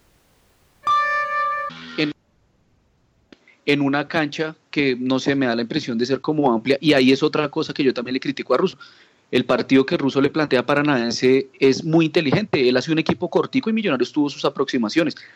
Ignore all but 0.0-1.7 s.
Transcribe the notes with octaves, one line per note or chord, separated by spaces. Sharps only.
C#5 D5 D6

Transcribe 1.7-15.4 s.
en, en una cancha que no se me da la impresión de ser como amplia. Y ahí es otra cosa que yo también le critico a Russo el partido que Russo le plantea a Paranaense es muy inteligente. Él hace un equipo cortico y Millonarios tuvo sus aproximaciones.